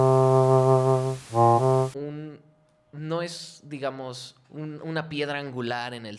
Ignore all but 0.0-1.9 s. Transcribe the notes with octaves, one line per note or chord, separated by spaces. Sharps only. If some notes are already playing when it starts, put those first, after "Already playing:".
Already playing: C3
A#2
C3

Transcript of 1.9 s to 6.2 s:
un. No es, digamos, un- una piedra angular en el